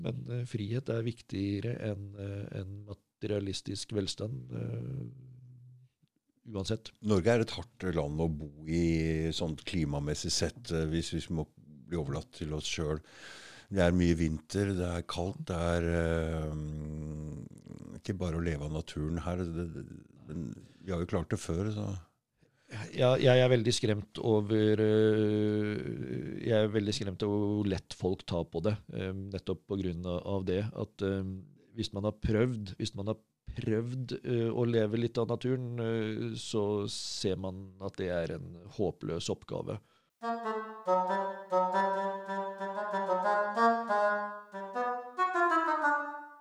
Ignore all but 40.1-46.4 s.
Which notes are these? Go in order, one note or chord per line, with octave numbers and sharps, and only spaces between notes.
A#3
A3
F#3
G3
F#3
G3
G3
G3
G3
G#3
G3
F#3
G#3
A#3
G#3
G3
B3
F#4
F4
E4
D#4
D4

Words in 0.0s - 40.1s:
Men frihet er viktigere enn en materialistisk velstand uansett. Norge er et hardt land å bo i sånn klimamessig sett, hvis vi må bli overlatt til oss sjøl. Det er mye vinter, det er kaldt, det er uh, ikke bare å leve av naturen her. Det, det, vi har jo klart det før, så ja, jeg er veldig skremt over uh, Jeg er veldig skremt over hvor lett folk tar på det, um, nettopp pga. Det. At hvis man har prøvd, hvis man har prøvd å leve litt av naturen, så ser man at det er en håpløs oppgave.